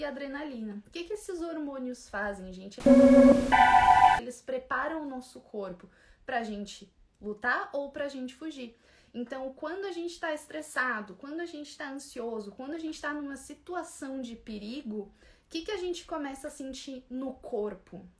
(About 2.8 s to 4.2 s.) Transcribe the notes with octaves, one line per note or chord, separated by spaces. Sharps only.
B3 C4 C#5
F#5 G5 A5 B5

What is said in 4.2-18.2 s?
Eles preparam o nosso corpo para a gente lutar ou para a gente fugir. Então, quando a gente está estressado, quando a gente está ansioso, quando a gente está numa situação de perigo, o que, que a gente começa a sentir no corpo?